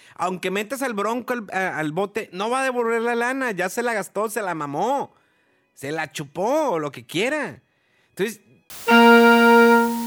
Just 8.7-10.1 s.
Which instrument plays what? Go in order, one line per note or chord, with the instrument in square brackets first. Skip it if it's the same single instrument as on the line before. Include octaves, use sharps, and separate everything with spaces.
[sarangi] A#3 [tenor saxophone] A#4